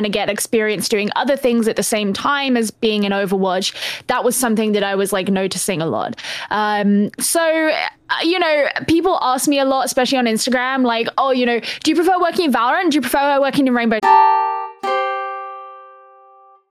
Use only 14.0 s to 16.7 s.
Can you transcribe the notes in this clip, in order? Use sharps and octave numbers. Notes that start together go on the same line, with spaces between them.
G4 A#4 A5
G4 C5